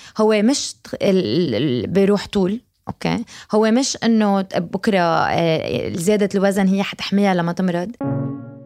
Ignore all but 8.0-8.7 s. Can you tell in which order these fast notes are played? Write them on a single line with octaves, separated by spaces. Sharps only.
C#4 C#3 A#2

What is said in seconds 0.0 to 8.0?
هو مش بيروح طول okay؟ هو مش إنه بكرة آه، زيادة الوزن هي حتحميها لما تمرض.